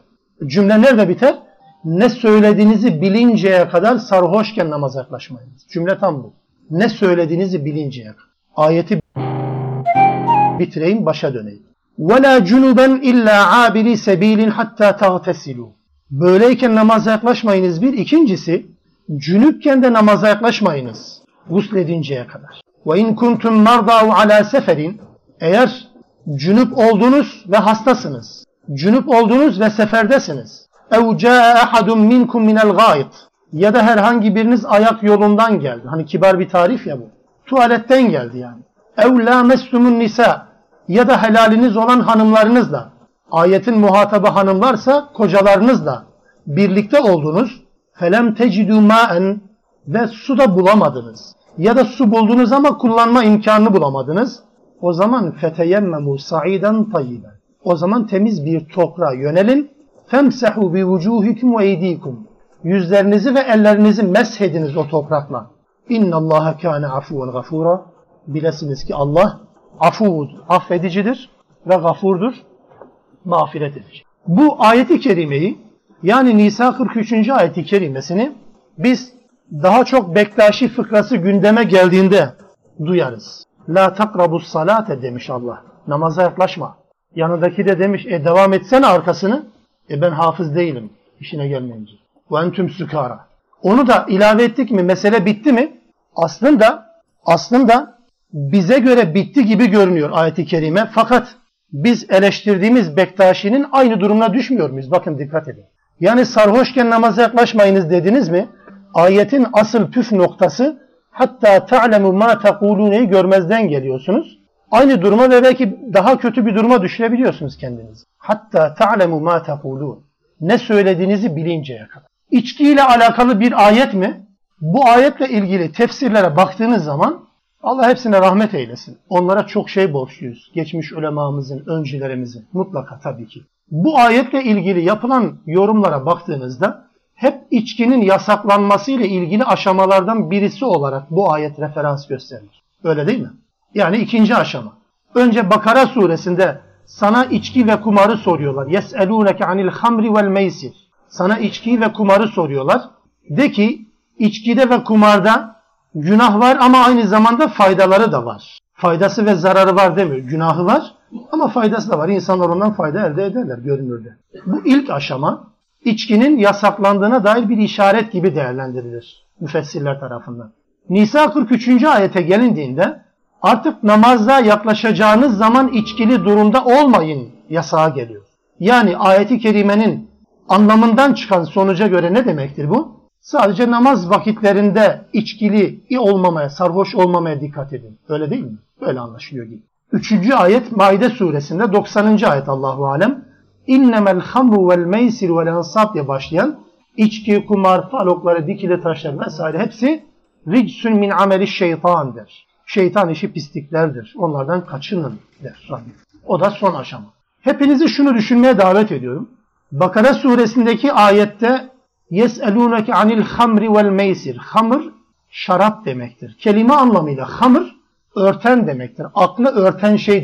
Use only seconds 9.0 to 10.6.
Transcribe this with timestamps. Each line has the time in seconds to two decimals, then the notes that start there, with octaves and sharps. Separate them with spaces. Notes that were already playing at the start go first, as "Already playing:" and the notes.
9.16 C3 D#3 A#3 D#4 G4
9.86 F5
9.94 C3 F3 G#3 D#4 G4 G5
10.27 A#5
10.34 G#5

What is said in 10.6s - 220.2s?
bitireyim başa döneyim. وَلَا جُنُبًا اِلَّا عَابِرِ سَب۪يلٍ حَتَّى تَغْتَسِلُوا Böyleyken namaza yaklaşmayınız bir. İkincisi, cünüpken de namaza yaklaşmayınız. Gusledinceye kadar. وَاِنْ كُنْتُمْ مَرْضَاوْ عَلَى seferin Eğer cünüp oldunuz ve hastasınız. Cünüp oldunuz ve seferdesiniz. اَوْ جَاءَ اَحَدٌ مِنْكُمْ مِنَ الْغَائِطِ ya da herhangi biriniz ayak yolundan geldi. Hani kibar bir tarif ya bu. Tuvaletten geldi yani. Ev la mesumun nisa ya da helaliniz olan hanımlarınızla. Ayetin muhatabı hanımlarsa kocalarınızla birlikte oldunuz. Felem tecidü ma'en ve su da bulamadınız. Ya da su buldunuz ama kullanma imkanını bulamadınız. O zaman feteyemmemu sa'iden tayyiben. O zaman temiz bir toprağa yönelin. Femsehu bi vucuhikum ve eydikum Yüzlerinizi ve ellerinizi meshediniz o toprakla. İnna Allaha kana afuven gafura. Bilesiniz ki Allah afuvud, affedicidir ve gafurdur, mağfiret edici. Bu ayeti kerimeyi yani Nisa 43. ayeti kerimesini biz daha çok Bektaşi fıkrası gündeme geldiğinde duyarız. La takrabus salate demiş Allah. Namaza yaklaşma. Yanındaki de demiş e devam etsene arkasını. E ben hafız değilim işine gelmeyince. Ve entüm. Onu da ilave ettik mi mesele bitti mi? Aslında aslında bize göre bitti gibi görünüyor ayeti kerime. Fakat biz eleştirdiğimiz Bektaşi'nin aynı durumuna düşmüyor muyuz? Bakın dikkat edin. Yani sarhoşken namaza yaklaşmayınız dediniz mi? Ayetin asıl püf noktası hatta ta'lemu ma tekuluneyi görmezden geliyorsunuz. Aynı duruma ve belki daha kötü bir duruma düşürebiliyorsunuz kendinizi. Hatta ta'lemu ma tekulun. Ne söylediğinizi bilinceye kadar. İçkiyle alakalı bir ayet mi? Bu ayetle ilgili tefsirlere baktığınız zaman Allah hepsine rahmet eylesin. Onlara çok şey borçluyuz. Geçmiş ulemamızın, öncülerimizin. Mutlaka tabii ki. Bu ayetle ilgili yapılan yorumlara baktığınızda hep içkinin yasaklanması ile ilgili aşamalardan birisi olarak bu ayet referans gösterilir. Öyle değil mi? Yani ikinci aşama. Önce Bakara suresinde sana içki ve kumarı soruyorlar. Yes'elûneke anil hamri vel meysir. Sana içki ve kumarı soruyorlar. De ki içkide ve kumarda günah var ama aynı zamanda faydaları da var. Faydası ve zararı var demiyor. Günahı var ama faydası da var. İnsanlar ondan fayda elde ederler görünürde. Bu ilk aşama içkinin yasaklandığına dair bir işaret gibi değerlendirilir müfessirler tarafından. Nisa 43. ayete gelindiğinde artık namazda yaklaşacağınız zaman içkili durumda olmayın yasağı geliyor. Yani ayeti kerimenin anlamından çıkan sonuca göre ne demektir bu? Sadece namaz vakitlerinde içkili olmamaya, sarhoş olmamaya dikkat edin. Öyle değil mi? Böyle anlaşılıyor gibi. Üçüncü ayet Maide suresinde 90. ayet Allahu Alem. İnnemel hamru vel meysir vel ensab diye başlayan içki, kumar, falokları, dikili taşlar vesaire hepsi ricsun min ameli şeytandır. Şeytan işi pisliklerdir. Onlardan kaçının der. O da son aşama. Hepinizi şunu düşünmeye davet ediyorum. Bakara suresindeki ayette Yes'elûneke anil hamri vel meysir. Hamır şarap demektir. Kelime anlamıyla hamır örten demektir. Aklı örten şey